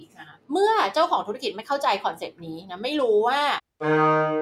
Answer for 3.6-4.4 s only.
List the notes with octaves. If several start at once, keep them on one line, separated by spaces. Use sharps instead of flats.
D#3